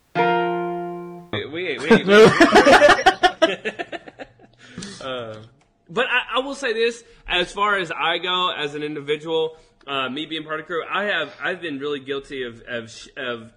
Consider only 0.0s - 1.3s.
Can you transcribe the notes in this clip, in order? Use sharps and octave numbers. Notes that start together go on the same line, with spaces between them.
F3 F4 A#4